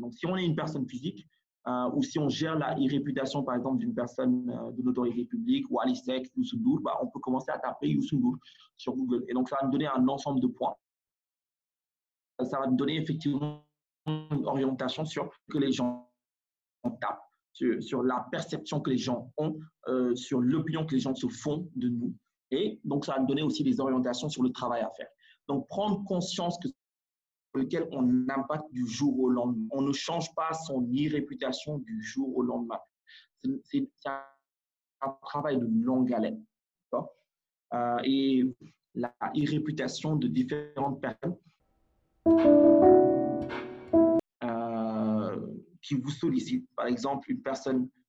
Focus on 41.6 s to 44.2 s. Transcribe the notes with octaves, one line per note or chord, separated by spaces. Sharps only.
E4
D4
E4
F#4
E4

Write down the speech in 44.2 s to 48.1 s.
euh, qui vous sollicitent, par exemple une personne